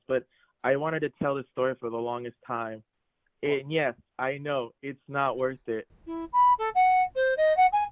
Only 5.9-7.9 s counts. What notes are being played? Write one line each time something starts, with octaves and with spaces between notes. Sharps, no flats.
E4
B5
A4
F#5
C5
D#5
F#5
G#5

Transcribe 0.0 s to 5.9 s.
But I wanted to tell this story for the longest time. And yes, I know it's not worth it.